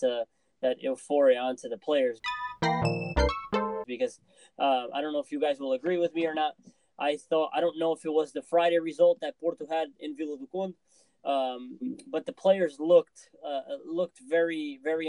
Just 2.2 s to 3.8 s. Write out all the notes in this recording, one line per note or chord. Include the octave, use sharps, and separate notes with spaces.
B5 D#6 A6
E3 A#3 G5 B5 A#6 C7
A#2 D#3 F3 E7
C2 D4 A#4 B4 G6 C7
C#6 E6
G#3 A4 C5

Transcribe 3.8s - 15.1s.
because uh, I don't know if you guys will agree with me or not. I thought I don't know if it was the Friday result that Porto had in Vila do Conde, um, but the players looked uh, looked very very